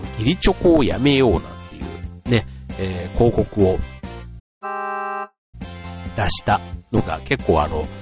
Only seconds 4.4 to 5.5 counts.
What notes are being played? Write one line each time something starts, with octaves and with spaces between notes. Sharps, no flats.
G#3 G4 E6